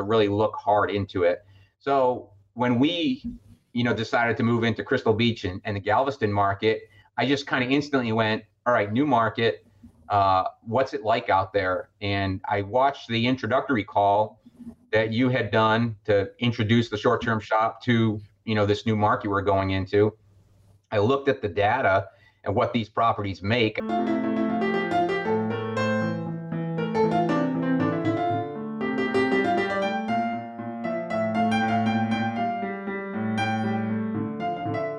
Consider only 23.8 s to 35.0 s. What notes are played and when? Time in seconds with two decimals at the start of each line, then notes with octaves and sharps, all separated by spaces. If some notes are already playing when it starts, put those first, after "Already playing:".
Already playing: A3
23.89 F4
23.98 C3
24.07 E4
24.23 A3 E4
24.36 E4
24.48 F3 F4
24.61 G4
24.74 F3 G4
24.91 F4
25.00 F3
25.09 G4
25.25 A2 A4
25.50 A3 A#4
25.75 A2 C5
26.01 E3
26.26 E3
26.52 E3
26.77 A3 A#4
26.95 A4
27.03 E3
27.11 F4
27.28 C3 D4
27.54 E3
27.62 C4
27.79 D3 D4
27.92 E4
28.04 D3 E4
28.17 F4
28.30 D3
28.55 A3
28.81 C3 G4
28.98 G4
29.07 C3
29.14 G4
29.31 G3 G4
29.44 F4
29.57 G3 G4
29.70 D5
29.82 A3 G5
30.08 A#2 F5
30.33 A#2
30.58 A#2
30.84 F3 E5
31.10 A2 E5
31.34 A3 F5
31.51 G5
31.61 A2
31.68 F5
31.86 A#2 G5
32.11 A#2 G5
32.36 G3 F5
32.62 G3
32.87 G3
33.13 A2
33.38 A2 G5
33.63 G3
33.90 A3
34.14 D3
34.39 F3 F5
34.57 F5
34.65 D3
34.74 E5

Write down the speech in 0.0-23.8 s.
really look hard into it. So when we, you know, decided to move into Crystal Beach and, and the Galveston market, I just kind of instantly went, all right, new market, uh, what's it like out there? And I watched the introductory call that you had done to introduce the short-term shop to you know this new market we're going into. I looked at the data and what these properties make.